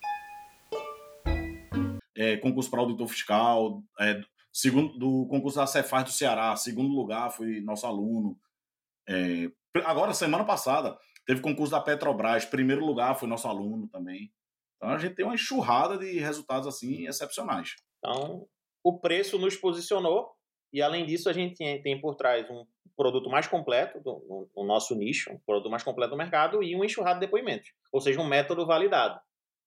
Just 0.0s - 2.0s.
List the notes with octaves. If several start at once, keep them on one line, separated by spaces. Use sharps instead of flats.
G#5 A6 D#7
A4 D5
G1 D#2 E4 B6 D#7
G2 A#3 C#4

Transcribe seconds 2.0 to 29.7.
é, concurso para auditor fiscal, é, segundo, do concurso da Cefaz do Ceará, segundo lugar foi nosso aluno. É, agora, semana passada, teve concurso da Petrobras, primeiro lugar foi nosso aluno também. Então a gente tem uma enxurrada de resultados assim excepcionais. Então, o preço nos posicionou e além disso, a gente tem, por trás um produto mais completo do, no, no, nosso nicho, um produto mais completo do mercado e um enxurrado de depoimentos, ou seja, um método validado.